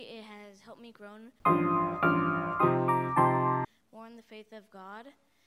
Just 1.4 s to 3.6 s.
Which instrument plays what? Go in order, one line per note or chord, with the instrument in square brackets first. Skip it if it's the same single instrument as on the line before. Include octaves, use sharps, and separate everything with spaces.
[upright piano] A1 G2 F3 [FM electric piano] C6 D#6
[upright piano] A1 G2 F3 [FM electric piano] D6 F6
[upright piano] C3 F3 C4 D#4 G4 [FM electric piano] C6 D#6
[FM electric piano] A#5 D6
[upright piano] C3 F3 C4 D#4 G4 [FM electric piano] A5 C6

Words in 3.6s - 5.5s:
more in the faith of God.